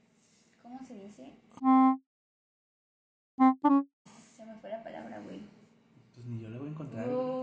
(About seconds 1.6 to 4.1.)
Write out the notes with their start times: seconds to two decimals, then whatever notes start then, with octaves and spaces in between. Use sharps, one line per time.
1.63 C4
3.40 C4
3.64 D4
3.69 C#4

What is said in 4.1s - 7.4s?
Se me fue la palabra, güey. Pues ni yo le voy a encontrar. Oh.